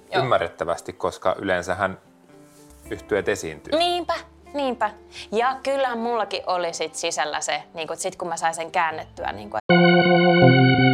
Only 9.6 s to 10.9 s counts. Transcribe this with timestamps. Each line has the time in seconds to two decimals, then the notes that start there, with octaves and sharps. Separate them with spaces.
9.69 F3 F#5
10.05 F3
10.42 C3
10.78 C3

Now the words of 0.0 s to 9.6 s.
Joo. Ymmärrettävästi, koska yleensähän yhtyeet esiintyy. Niinpä, niinpä. Ja kyllähän mullakin oli sit sisällä se, niin kun, sit kun mä sain sen käännettyä, niin kun,